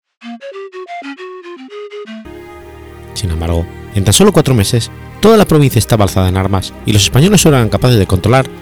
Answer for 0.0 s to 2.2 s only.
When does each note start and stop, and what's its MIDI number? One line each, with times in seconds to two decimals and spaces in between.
0.23 0.35 58
0.41 0.52 73
0.53 0.66 67
0.72 0.83 66
0.87 1.02 77
1.03 1.12 61
1.18 1.40 66
1.43 1.55 65
1.58 1.67 60
1.70 1.86 68
1.91 2.03 68
2.06 2.19 57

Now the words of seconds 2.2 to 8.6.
Sin embargo, en tan solo cuatro meses, toda la provincia estaba alzada en armas y los españoles eran capaces de controlar